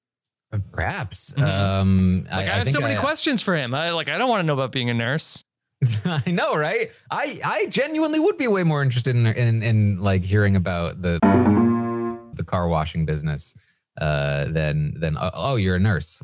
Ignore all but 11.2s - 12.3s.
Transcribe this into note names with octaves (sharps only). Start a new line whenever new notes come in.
G2
B2
G#2
A#2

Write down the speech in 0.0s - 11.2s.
Perhaps. Mhm. Um, Like I, have think so many I- questions for him. I like I don't want to know about being a nurse. I know, right? I I genuinely would be way more interested in in, in like hearing about the